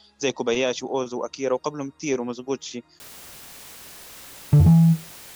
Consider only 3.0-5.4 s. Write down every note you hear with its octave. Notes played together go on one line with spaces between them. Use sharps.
D3
F2
E3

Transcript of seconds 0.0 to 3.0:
زي كوباياشي وأوزو وأكيرا وقبلهم كثير ومزبوتشي